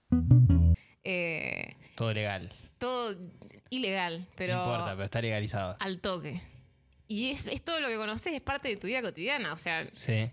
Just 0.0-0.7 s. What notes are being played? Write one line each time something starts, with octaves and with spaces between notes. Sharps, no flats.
E2 B3
B2 D4
E2 C#4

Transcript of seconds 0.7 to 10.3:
Eh, Todo legal. todo ilegal, pero no importa, pero está legalizado. al toque. Y es, es todo lo que conoces, es parte de tu vida cotidiana. O sea, Sí.